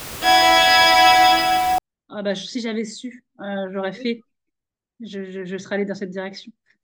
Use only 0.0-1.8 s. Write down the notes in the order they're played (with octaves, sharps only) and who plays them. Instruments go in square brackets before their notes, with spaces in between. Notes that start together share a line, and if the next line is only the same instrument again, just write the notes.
[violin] E4 G#6 [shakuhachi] F#5